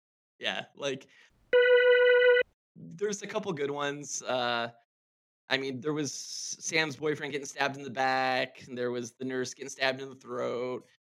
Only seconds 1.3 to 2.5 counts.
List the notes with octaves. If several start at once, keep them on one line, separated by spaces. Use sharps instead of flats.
B4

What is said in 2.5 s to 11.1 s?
there's a couple good ones. Uh, I mean, there was Sam's boyfriend getting stabbed in the back, and there was the nurse getting stabbed in the throat.